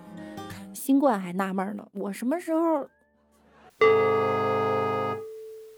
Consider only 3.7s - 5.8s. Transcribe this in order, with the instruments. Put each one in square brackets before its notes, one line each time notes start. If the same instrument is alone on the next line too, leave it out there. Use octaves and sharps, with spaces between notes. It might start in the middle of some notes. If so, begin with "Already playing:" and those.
[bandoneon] G#2 C3 G#4 [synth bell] A4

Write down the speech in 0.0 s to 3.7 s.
新冠还纳闷呢，我什么时候？